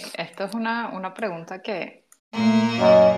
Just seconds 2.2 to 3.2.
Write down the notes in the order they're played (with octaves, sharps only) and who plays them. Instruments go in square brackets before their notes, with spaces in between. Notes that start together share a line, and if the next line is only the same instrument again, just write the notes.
[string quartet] A#2 A#3 [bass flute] A3
[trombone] F#2 [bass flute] D#5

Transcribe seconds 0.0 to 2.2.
esto es una, una pregunta que